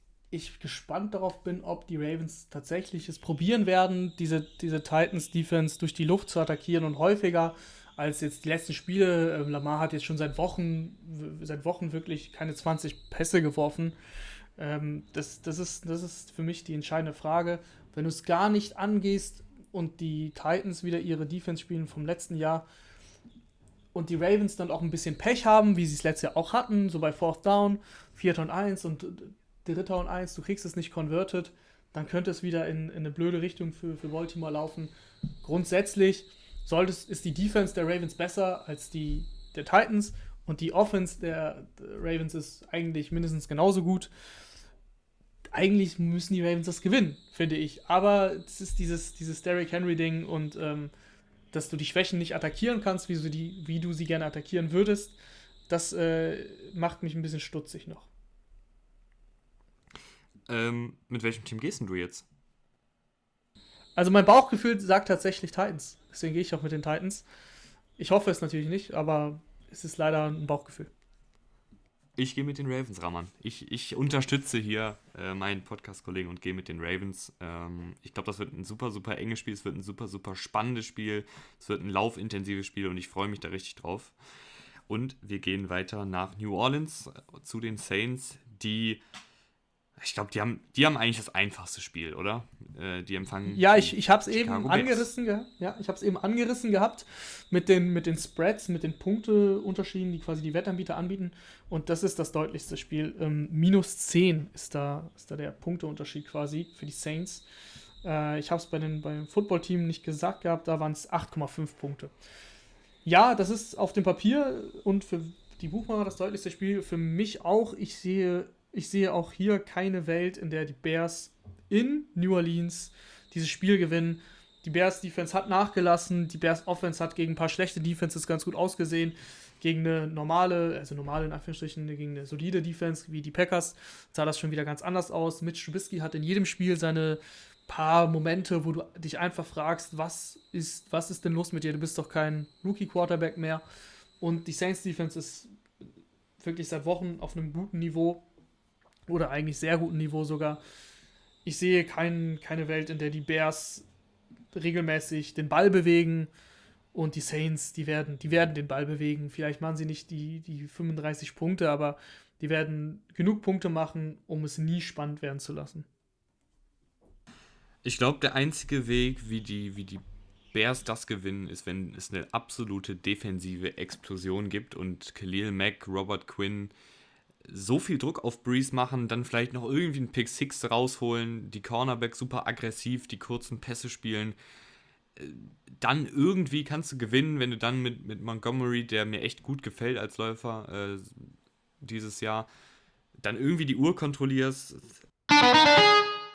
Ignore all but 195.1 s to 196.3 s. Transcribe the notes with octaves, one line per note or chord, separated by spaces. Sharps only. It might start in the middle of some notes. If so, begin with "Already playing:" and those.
D4
B3
D#4
D4
G#4